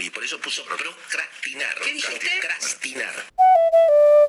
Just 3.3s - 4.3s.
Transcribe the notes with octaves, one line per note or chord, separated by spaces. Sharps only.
F#5
E5
E5
D5